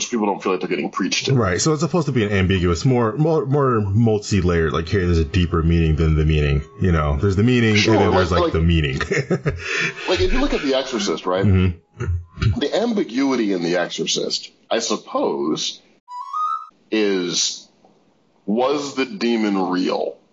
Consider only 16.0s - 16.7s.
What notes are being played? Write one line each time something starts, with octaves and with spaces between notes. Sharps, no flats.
B5
C#6
D#6
E6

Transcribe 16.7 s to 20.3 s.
is was the demon real?